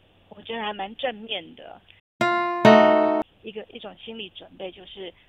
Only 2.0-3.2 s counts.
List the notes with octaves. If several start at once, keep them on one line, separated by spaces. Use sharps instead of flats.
F4
A3 D#4 F#4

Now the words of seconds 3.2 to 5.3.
一个一种心理准备，就是